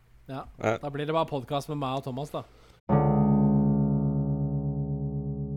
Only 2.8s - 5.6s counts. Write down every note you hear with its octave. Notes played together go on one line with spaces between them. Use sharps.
C#2 D3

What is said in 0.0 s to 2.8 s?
Ja. Ja. Da blir det bare podkast med meg og Thomas, da.